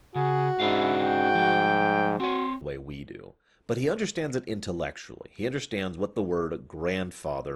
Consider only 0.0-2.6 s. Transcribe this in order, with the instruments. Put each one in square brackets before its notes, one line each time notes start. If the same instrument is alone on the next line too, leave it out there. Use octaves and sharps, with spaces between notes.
[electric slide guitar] C#3 [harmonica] F#4 [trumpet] G#4
[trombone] G#2 [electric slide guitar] C#4 D4 F5 [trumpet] E4
[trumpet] G5
[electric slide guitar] F3 G3
[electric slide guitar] C4 C#5 [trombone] F#4 [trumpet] C6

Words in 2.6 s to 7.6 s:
way we do but he understands it intellectually. He understands what the word grandfather